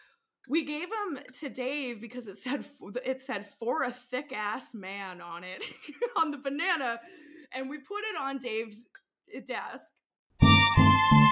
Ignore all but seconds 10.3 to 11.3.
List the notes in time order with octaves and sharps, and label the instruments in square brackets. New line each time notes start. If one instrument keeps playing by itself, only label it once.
[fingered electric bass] G2 D#3 A3 C4 [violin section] A#5 D6
[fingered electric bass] G2 D#3 A3 C4 [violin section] A5 C6
[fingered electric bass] D3 A3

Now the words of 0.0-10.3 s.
we gave them to Dave because it said it said for a thick ass man on it on the banana, and we put it on Dave's desk,